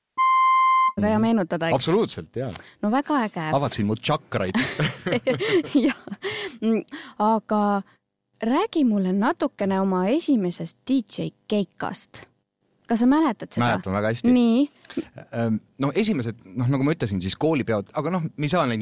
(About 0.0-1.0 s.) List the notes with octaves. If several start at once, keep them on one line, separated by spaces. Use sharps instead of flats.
C6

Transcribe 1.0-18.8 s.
väga hea mm. meenutada, eks? absoluutselt, jaa. no väga äge. avasin mu tšakraid jah, mm, aga räägi mulle natukene oma esimesest DJ keikast. kas sa mäletad seda? mäletan väga hästi. nii? Ehm, no esimesed, noh, nagu ma ütlesin, siis koolipeod, aga noh, me ei saa neid